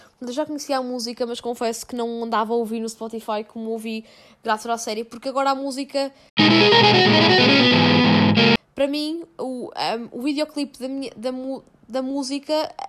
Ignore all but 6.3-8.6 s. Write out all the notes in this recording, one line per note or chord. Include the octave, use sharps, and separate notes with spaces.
B2 G#3 D#4
E4
G#4
B2 G#3 A#4
G#4
F#4
A#2 G#3
D#4
E4
F#4
A#2 G#3 B3
C#4
B3
G#2 E3 G#3
G#2 E3 G#3
C#3 G#3 A#3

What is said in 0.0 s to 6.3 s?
Eu já conhecia a música, mas confesso que não andava a ouvir no Spotify como ouvi graças à série, porque agora a música